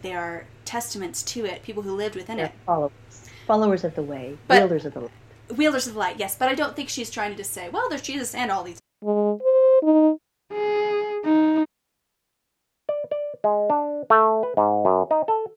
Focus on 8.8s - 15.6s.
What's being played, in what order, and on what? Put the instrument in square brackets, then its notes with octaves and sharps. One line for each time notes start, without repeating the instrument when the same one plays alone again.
[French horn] G#3
C5
D#4
[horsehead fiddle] G#4
D#4
[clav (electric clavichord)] D5
D5
G#3
D4
A3
B4
G#2
F#2
D#4
A4